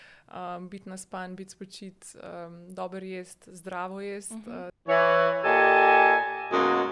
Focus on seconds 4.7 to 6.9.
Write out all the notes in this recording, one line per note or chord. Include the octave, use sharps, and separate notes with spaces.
E3 C#5
A#2 G4 A4 D#5 G#5
F#2 B2 G#3 A#3 D#4 F#4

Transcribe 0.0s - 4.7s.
Uh, um, biti na span, biti spočit, um, dobro jesti, zdravo jesti, uh -huh.